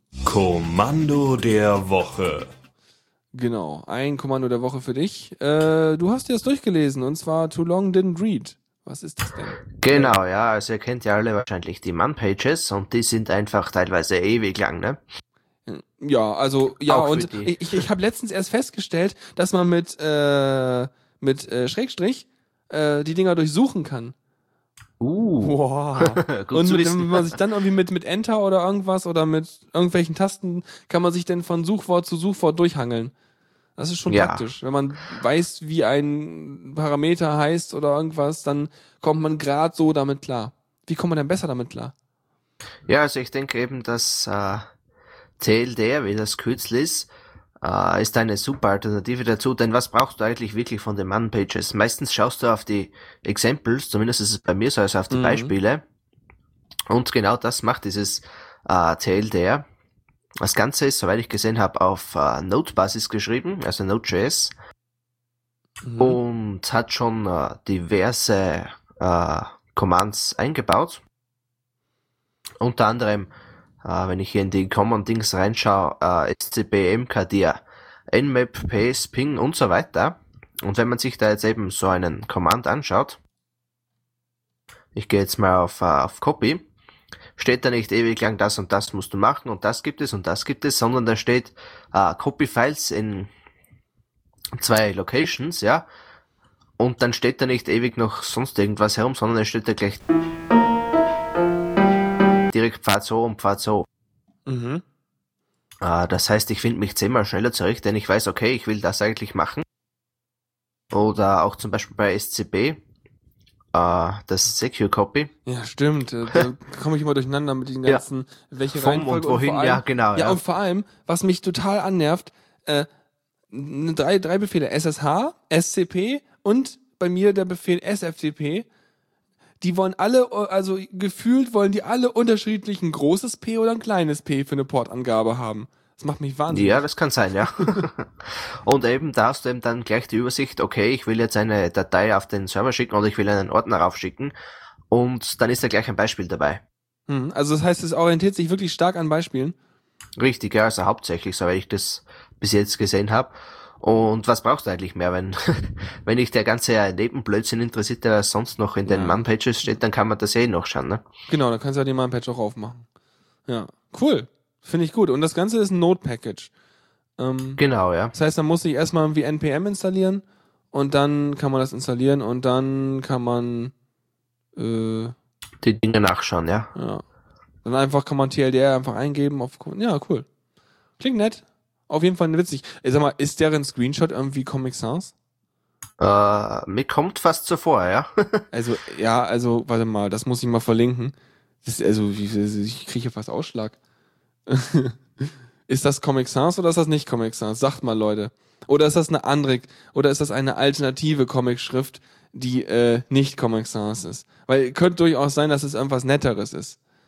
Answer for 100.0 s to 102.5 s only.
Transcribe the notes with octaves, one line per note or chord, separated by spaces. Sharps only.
E3
A#3
E4
F3
G3
G3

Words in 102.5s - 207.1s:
direkt Pfad so und Pfad so. Mhm. Äh, das heißt, ich finde mich zehnmal schneller zurecht, denn ich weiß, okay, ich will das eigentlich machen. Oder auch zum Beispiel bei SCP, äh, das Secure Copy. Ja, stimmt. Äh, Da komme ich immer durcheinander mit den Ja. ganzen, welche Vom Reihenfolge und wohin, vor allem, ja, genau. Ja, und vor allem, was mich total annervt, äh, drei, drei Befehle, SSH, SCP und bei mir der Befehl SFTP, die wollen alle, äh, also gefühlt wollen die alle unterschiedlich ein großes P oder ein kleines P für eine Portangabe haben. Das macht mich wahnsinnig. Ja, das kann sein, ja. und eben da hast du eben dann gleich die Übersicht, okay, ich will jetzt eine Datei auf den Server schicken oder ich will einen Ordner raufschicken. Und dann ist da gleich ein Beispiel dabei. Hm, Also das heißt, es orientiert sich wirklich stark an Beispielen. Richtig, ja, also hauptsächlich, so wie ich das bis jetzt gesehen habe. Und was brauchst du eigentlich mehr, wenn, wenn dich der ganze Nebenblödsinn interessiert, der sonst noch in den Ja. Man-Pages steht, dann kann man das eh noch schauen, ne? Genau, dann kannst du ja den Patch auch aufmachen. Ja, cool. Finde ich gut. Und das Ganze ist ein Node-Package. Ähm, Genau, ja. Das heißt, dann muss ich erstmal irgendwie npm installieren und dann kann man das installieren und dann kann man äh, Die Dinge nachschauen, ja. ja. Dann einfach kann man TLDR einfach eingeben auf ja, cool. Klingt nett. Auf jeden Fall witzig. Ey, sag mal, ist deren Screenshot irgendwie Comic Sans? Äh, mir kommt fast so vor, ja. Also, ja, also, warte mal, das muss ich mal verlinken. Das, also, wie, ich kriege hier fast Ausschlag. ist das Comic Sans oder ist das nicht Comic Sans? Sagt mal, Leute. Oder ist das eine andere, oder ist das eine alternative Comic-Schrift, die äh, nicht Comic Sans ist? Weil könnte durchaus sein, dass es irgendwas Netteres ist.